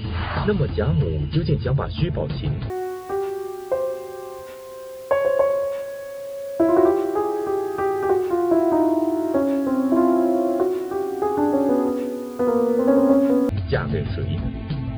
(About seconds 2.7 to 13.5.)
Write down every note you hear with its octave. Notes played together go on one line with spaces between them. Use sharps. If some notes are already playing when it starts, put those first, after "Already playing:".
Already playing: F#4
G4
C5
C#5
C5
C#5
E4
F4
F#4
G4
G#4
G4
G4
G4
F#4
F4
E4
D#4
C#4
C4
E4
F4
F#4
G4
G#4
D4
C#4
B3
B3
A#3
C4
C#4
C4
C#4
B3